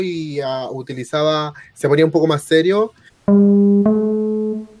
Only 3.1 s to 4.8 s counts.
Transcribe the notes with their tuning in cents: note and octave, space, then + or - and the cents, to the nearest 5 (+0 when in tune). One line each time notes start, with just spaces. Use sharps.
G3 +45
A3 -40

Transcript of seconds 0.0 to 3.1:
y uh, utilizaba, se ponía un poco más serio